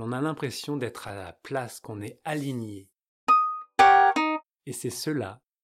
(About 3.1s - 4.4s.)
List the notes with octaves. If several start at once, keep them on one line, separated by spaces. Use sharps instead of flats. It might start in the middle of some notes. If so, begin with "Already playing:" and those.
D#6
G4 A#4 C#5 F#5
D#4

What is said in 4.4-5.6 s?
Et c'est cela